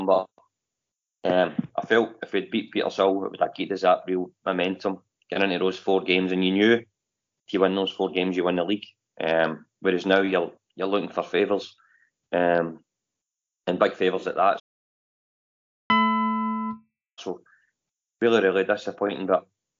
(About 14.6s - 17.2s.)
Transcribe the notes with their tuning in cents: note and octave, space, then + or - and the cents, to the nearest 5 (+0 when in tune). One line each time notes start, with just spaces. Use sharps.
A3 +0 B5 +35 E6 +0